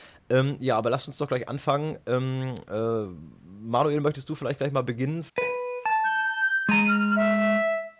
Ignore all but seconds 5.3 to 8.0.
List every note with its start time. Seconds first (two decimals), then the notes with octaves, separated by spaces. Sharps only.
5.38 B4
5.86 A5
6.04 G6
6.69 G#3 A#5 D#7
6.88 F6
7.16 E5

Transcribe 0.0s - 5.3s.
Ähm, ja, aber lass uns doch gleich anfangen. Ähm, äh, Manuel, möchtest du vielleicht gleich mal beginnen?